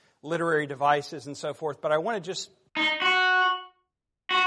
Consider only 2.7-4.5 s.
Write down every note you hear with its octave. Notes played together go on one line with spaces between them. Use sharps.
D#4
F#4
F#4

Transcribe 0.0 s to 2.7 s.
literary devices and so forth, but I want to just